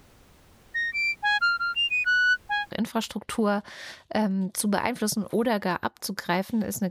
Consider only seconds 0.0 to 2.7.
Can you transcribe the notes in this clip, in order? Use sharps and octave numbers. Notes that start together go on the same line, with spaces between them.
A#6
D7
G#5
F6
F6
F7
D#7
F#6
G#5